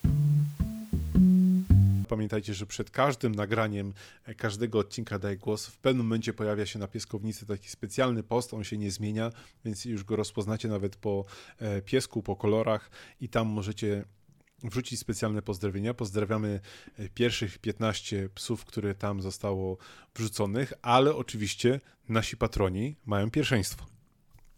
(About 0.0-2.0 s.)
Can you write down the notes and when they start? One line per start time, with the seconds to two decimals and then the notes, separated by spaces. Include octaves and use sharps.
0.04 D3 E3
0.60 A3
0.93 D#2
1.15 F#3
1.70 G2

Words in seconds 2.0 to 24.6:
Pamiętajcie, że przed każdym nagraniem każdego odcinka Daj Głos w pewnym momencie pojawia się na Pieskownicy taki specjalny post, on się nie zmienia, więc już go rozpoznacie nawet po e, piesku, po kolorach i tam możecie wrzucić specjalne pozdrowienia. Pozdrawiamy e, pierwszych 15 psów, które tam zostało wrzuconych, ale oczywiście nasi patroni mają pierwszeństwo.